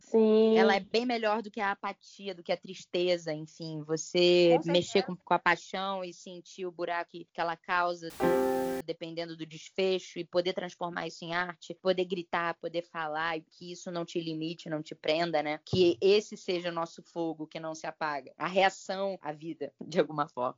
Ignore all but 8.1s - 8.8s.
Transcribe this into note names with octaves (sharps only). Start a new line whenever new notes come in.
F3 C4 G4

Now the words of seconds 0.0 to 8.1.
Sim. Ela é bem melhor do que a apatia, do que a tristeza, enfim. Você com mexer com, com, a paixão e sentir o buraco que, que ela causa,